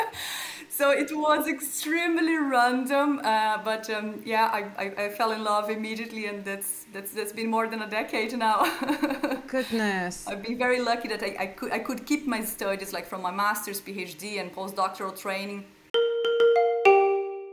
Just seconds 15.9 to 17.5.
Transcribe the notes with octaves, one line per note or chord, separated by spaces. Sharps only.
A#4
A#4
A#4
F5
G4 G5